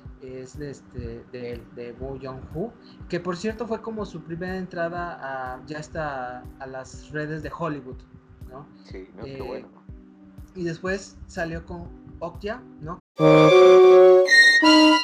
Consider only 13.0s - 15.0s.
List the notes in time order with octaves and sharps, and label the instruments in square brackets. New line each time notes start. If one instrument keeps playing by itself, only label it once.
[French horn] D#3 [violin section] C5 C#5 D6
[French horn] F#4
[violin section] C#5
A#6 C7
[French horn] D#4 [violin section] B5 F6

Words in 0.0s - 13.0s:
es de, este, de, de Bo Young-ho, que por cierto fue como su primera entrada a, ya está a las redes de Hollywood, ¿no? Sí, qué eh, bueno. Y después salió con Okja, ¿no?